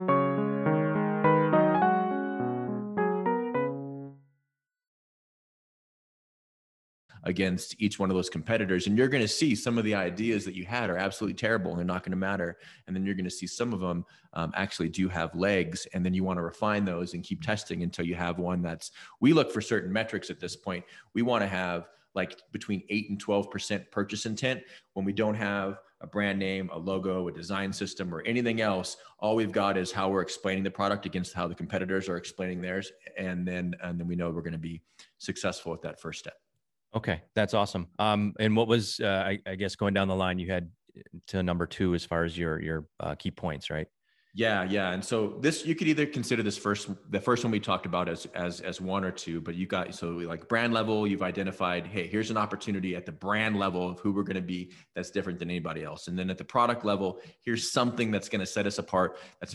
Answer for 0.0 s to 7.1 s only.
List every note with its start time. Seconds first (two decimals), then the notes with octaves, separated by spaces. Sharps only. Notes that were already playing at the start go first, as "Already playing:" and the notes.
Already playing: F#3
0.08 C#3 C#5 C#6
0.38 G#3
0.66 D#3
0.95 G#3
1.24 D#3 B4 B5
1.53 F#3 D#4 D#5
1.75 G#5
1.81 G#3 F#4 F#5
2.11 C#4
2.40 B2
2.68 G#3
2.97 F#3 G#4 G#5
3.26 B3 A#4 A#5
3.54 C#3 B4 B5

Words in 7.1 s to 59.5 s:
against each one of those competitors. And you're going to see some of the ideas that you had are absolutely terrible and they're not going to matter. And then you're going to see some of them um, actually do have legs and then you want to refine those and keep testing until you have one that's we look for certain metrics at this point. We want to have like between 8 and 12% purchase intent when we don't have a brand name, a logo, a design system, or anything else. All we've got is how we're explaining the product against how the competitors are explaining theirs. And then, and then we know we're going to be successful with that first step. Okay. That's awesome. Um, and what was, uh, I, I, guess going down the line, you had to number two as far as your, your uh, key points, right? Yeah, yeah. And so this you could either consider this first the first one we talked about as as as one or two, but you got so like brand level, you've identified, hey, here's an opportunity at the brand level of who we're going to be that's different than anybody else. And then at the product level, here's something that's going to set us apart that's